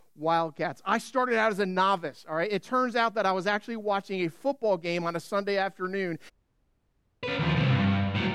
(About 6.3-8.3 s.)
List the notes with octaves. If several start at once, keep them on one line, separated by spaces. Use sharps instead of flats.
C#4 B4
D#2 F3
C2 C3
G2
A2 F#3